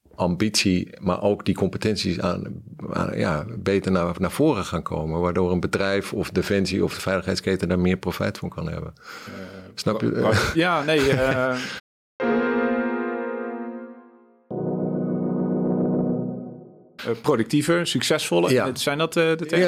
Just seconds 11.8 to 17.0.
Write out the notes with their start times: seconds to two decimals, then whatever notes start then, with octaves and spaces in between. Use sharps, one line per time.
12.20 A#3 B3 F4 G#4 A#4 C5
14.51 B2 D#3 F3 F#3 G#3 B3